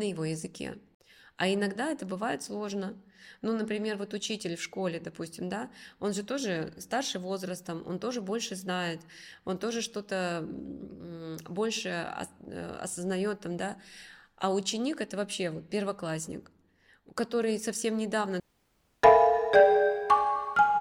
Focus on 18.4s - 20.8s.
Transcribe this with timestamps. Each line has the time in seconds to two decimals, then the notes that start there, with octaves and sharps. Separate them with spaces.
19.03 A4 A#4 E5 F5 G#5 B5
19.53 G#4 D5 G5 G6
20.10 G#5 C#6 D6
20.56 G#5 F6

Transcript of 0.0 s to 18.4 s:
на его языке. А иногда это бывает сложно. Ну, например, вот учитель в школе, допустим, да, он же тоже старше возрастом, он тоже больше знает, он тоже что-то больше э, осознает там, да. А ученик это вообще вот первоклассник, который совсем недавно